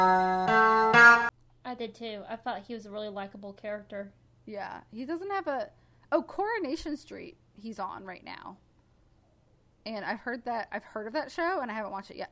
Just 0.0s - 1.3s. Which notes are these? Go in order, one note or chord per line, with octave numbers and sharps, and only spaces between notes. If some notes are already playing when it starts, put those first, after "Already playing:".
Already playing: F#3
A3
A#3